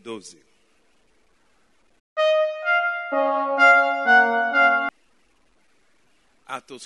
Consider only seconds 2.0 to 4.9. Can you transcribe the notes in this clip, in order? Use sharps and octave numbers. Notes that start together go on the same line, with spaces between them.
D#5
F5
C#4 D#5
C#4 F5
A#3 F#5
C#4 F5